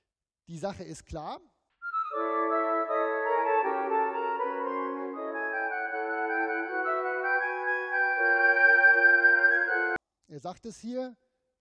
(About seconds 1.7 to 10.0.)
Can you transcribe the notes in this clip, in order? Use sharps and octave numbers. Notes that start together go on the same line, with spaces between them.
F6
E6
D#6
E4 A4 C#5 D5 D6
E5 E6
E4 A4 C#5 D#5 D#6
A#4 A#5
G#5
A4 A5
C#4 F#4 G4 A#4 C#5 G5
A4 A5
A#4 A#5
C#4 F#4 A#4 B4 C#5 B5
C5 C6
E4 A4 C#5 D#5 D#6
G#5 G#6
G5 G6
F#5 F#6
E4 A4 C#5 F#5 F#6
F#5 F#6
G5 G6
F#5 F#6
F#4 B4 F#5 F#6
E5 E6
F#5 F#6
G5 G6
F#4 B4 G#5 G#6
G#5 G#6
G5 G6
F4 A#4 C#5
F4 A#4 C#5
G#6
G6
F4 A4 C5 F#5 F#6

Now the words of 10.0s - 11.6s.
Er sagt es hier,